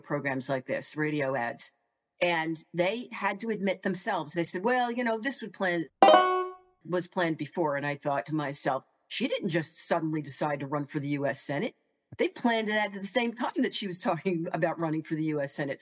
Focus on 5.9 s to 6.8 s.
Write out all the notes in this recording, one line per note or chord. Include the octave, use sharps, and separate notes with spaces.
G4
D#5
F#4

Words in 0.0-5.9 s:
programs like this, radio ads. And they had to admit themselves. They said, well, you know, this plan